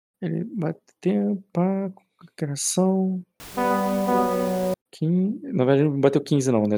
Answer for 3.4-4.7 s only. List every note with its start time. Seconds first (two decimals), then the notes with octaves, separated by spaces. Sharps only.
3.56 G3 B3
4.07 F#3 B3